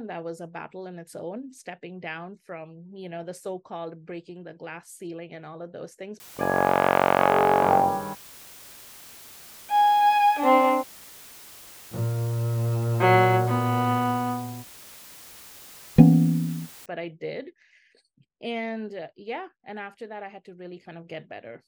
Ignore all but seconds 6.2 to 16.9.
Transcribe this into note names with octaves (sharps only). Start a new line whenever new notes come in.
F#1 D5 G#5
G#4 C#5
G2 D#3 G3
G#5
C4 D4
A#2
F#3
B3
E3 A#3 B3 C#4